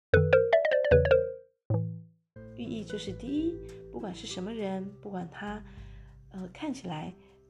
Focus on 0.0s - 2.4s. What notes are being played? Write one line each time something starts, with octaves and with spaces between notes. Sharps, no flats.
F#2 D#3 A4 B4
A#4 C5
D5 E5
D#5
C5 D5
D5
E2 C#3 E3 B4 C#5
C#5
A#4 C5
A2 E3